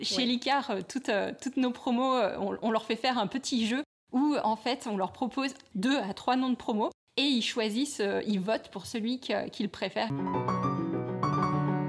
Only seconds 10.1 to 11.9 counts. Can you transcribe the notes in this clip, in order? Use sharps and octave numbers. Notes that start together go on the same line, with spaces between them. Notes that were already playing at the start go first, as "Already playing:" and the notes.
Already playing: C#3
F#3
B5
B2 A5
F#3 C#6
C#3 D6
E3
B2
F#3
D3 C#6
D6
F#3 C#6
D3
F#3